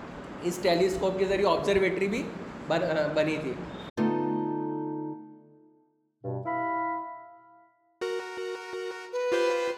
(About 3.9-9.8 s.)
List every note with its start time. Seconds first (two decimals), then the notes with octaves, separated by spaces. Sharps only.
3.97 D3 A3 B3 D#4 F4
6.24 G2 B2
6.46 E4 F5 B5
8.01 F#4 A#4
9.13 B4
9.32 F4 G4 C5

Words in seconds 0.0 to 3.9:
اس ٹیلیسکوپ کے ذریعے آبزرویٹری بھی بنی تھی۔